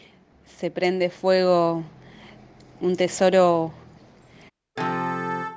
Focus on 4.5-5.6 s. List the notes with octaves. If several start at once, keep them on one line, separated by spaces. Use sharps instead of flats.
C3 F3 A4